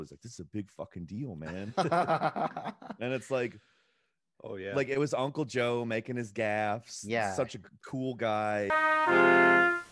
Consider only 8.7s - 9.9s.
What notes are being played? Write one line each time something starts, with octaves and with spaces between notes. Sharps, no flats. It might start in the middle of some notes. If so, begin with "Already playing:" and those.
Already playing: D#4
C3 F3 G#3 F4